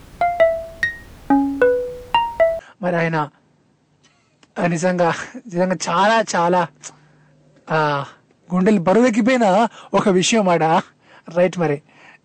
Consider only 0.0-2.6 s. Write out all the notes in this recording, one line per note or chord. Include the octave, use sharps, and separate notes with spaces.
F5
E5
A#6
C#4
B4
A#5
E5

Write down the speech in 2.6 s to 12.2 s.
మరి ఆయన నిజంగా నిజంగా చాలా చాలా ఆ గుండెలు బరువెక్కిపోయిన ఒక విషయం ఆడ? రైట్ మరి.